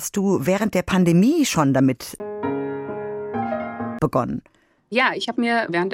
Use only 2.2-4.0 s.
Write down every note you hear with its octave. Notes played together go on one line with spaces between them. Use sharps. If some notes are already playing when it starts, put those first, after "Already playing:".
Already playing: G#3
C#3 A#4
G#3
A#2 G5
F5
D#5
F5
A#2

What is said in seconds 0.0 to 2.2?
hast du während der Pandemie schon damit